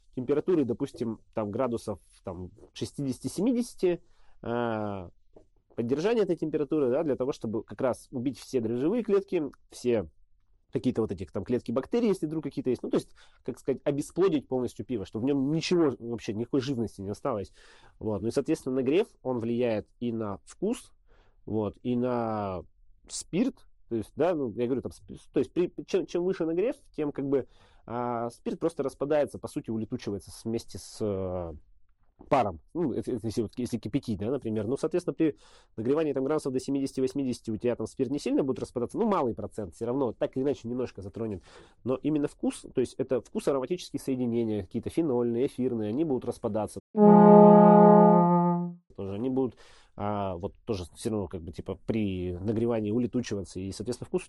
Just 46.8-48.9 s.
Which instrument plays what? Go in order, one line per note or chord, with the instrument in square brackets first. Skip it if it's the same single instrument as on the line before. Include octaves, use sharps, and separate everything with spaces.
[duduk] F3 [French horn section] G#3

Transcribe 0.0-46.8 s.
температуры, допустим, там градусов там, 60-70, э, поддержание этой температуры, да, для того, чтобы как раз убить все дрожжевые клетки, все какие-то вот этих там клетки бактерий, если вдруг какие-то есть. Ну, то есть, как сказать, обесплодить полностью пиво, чтобы в нем ничего вообще, никакой живности не осталось. Вот. Ну и, соответственно, нагрев, он влияет и на вкус, вот, и на спирт, то есть, да, ну, я говорю, там, то есть, при, чем, чем выше нагрев, тем как бы а, спирт просто распадается, по сути, улетучивается вместе с паром, ну, если, вот, если кипятить, да, например, ну, соответственно, при нагревании там градусов до 70-80 у тебя там спирт не сильно будет распадаться, ну, малый процент все равно, так или иначе немножко затронет, но именно вкус, то есть это вкус ароматические соединения, какие-то фенольные, эфирные, они будут распадаться